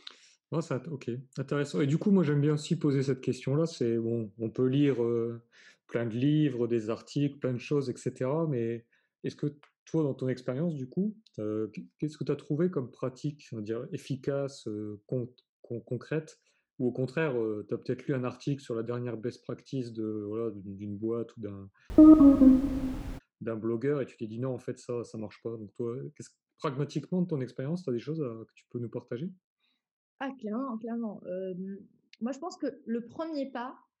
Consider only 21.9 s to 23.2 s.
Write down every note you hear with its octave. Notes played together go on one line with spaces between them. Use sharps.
D#4
C#4
C4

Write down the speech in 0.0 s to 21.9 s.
Oh, ça, ok, intéressant. Et du coup, moi, j'aime bien aussi poser cette question-là. C'est bon, on peut lire plein de livres, des articles, plein de choses, etc. Mais est-ce que toi, dans ton expérience, du coup, qu'est-ce que tu as trouvé comme pratique, on va dire, efficace, concrète ou au contraire, euh, tu as peut-être lu un article sur la dernière best practice de, voilà, d'une boîte ou d'un,